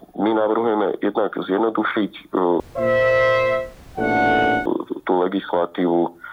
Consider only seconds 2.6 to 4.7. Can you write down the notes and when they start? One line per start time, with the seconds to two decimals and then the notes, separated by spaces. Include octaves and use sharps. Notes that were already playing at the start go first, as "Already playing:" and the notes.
2.77 A#2 C5 E5
3.97 A1 A#2 A3 D4 F#5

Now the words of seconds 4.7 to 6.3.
tú legislatívu,